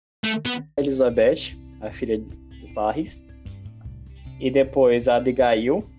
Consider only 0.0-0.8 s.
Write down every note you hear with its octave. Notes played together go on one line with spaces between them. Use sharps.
A3
B3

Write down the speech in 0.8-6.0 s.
Elizabeth, a filha do Parris, e depois a Abigail,